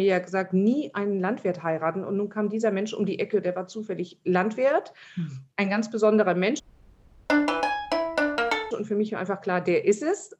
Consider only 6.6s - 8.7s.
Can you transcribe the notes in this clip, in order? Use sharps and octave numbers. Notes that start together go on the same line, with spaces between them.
D4
E3
G#5
E4
D4
A#3
A4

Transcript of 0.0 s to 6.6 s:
ja gesagt, nie einen Landwirt heiraten. Und nun kam dieser Mensch um die Ecke, der war zufällig Landwirt, hm. ein ganz besonderer Mensch.